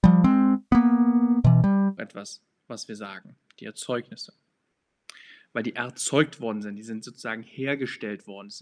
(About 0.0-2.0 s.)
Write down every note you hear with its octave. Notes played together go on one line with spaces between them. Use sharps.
F3 G3
G#3 C4
A#3 B3
B2 E3
G3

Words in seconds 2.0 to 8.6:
etwas, was wir sagen. Die Erzeugnisse. Weil die erzeugt worden sind, die sind sozusagen hergestellt worden. Das ist